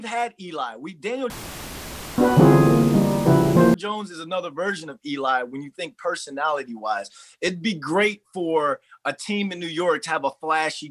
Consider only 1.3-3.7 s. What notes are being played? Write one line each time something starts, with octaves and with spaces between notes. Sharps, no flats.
B3 D4 F#4 B4
D3 E3 G3 C4 F4 G#4
A#3
G3 D#4
C#3 F3 E4 G4 B4
E3 F3 A#3 C5